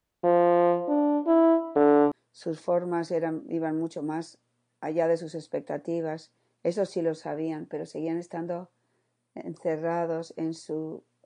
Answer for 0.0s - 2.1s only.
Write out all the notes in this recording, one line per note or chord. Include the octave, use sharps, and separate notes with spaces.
F3
D4
E4
D3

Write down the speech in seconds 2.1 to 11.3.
sus formas eran, iban mucho más allá de sus expectativas. Eso sí lo sabían, pero seguían estando encerrados en su